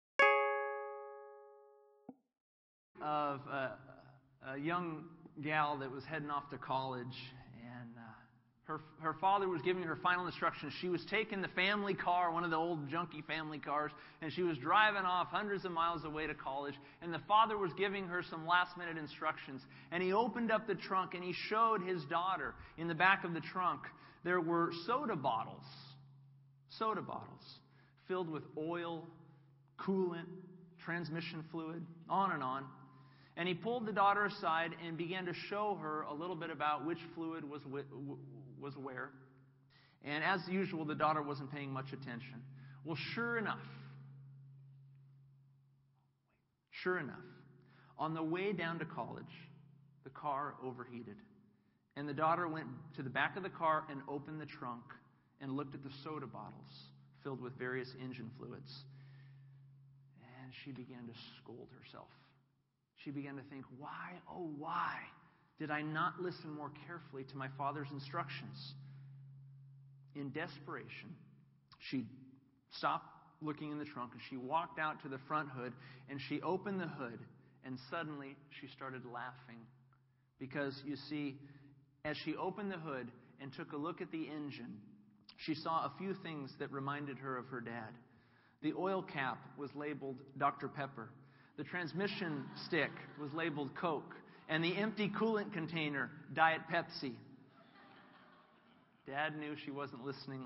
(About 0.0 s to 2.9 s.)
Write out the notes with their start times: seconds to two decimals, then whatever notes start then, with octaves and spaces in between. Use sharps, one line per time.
0.19 G#4 C#5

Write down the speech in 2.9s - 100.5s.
of a, a young gal that was heading off to college, and uh, her, her father was giving her final instructions. She was taking the family car, one of the old junky family cars, and she was driving off hundreds of miles away to college. And the father was giving her some last minute instructions. And he opened up the trunk and he showed his daughter in the back of the trunk there were soda bottles, soda bottles filled with oil, coolant, transmission fluid, on and on. And he pulled the daughter aside and began to show her a little bit about which fluid was, was where. And as usual, the daughter wasn't paying much attention. Well, sure enough, sure enough, on the way down to college, the car overheated. And the daughter went to the back of the car and opened the trunk and looked at the soda bottles filled with various engine fluids. And she began to scold herself. She began to think, why, oh, why did I not listen more carefully to my father's instructions? In desperation, she stopped looking in the trunk and she walked out to the front hood and she opened the hood and suddenly she started laughing. Because you see, as she opened the hood and took a look at the engine, she saw a few things that reminded her of her dad. The oil cap was labeled Dr. Pepper. The transmission stick was labeled Coke. And the empty coolant container, Diet Pepsi. Dad knew she wasn't listening